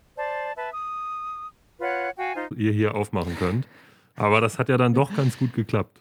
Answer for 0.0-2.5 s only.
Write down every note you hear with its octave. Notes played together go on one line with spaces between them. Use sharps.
C5 D5 A5
B4 E5 A5
D#6
F4 B4 C#5 F#5
F#4 F5 G5 G#5
D#4 F4 C5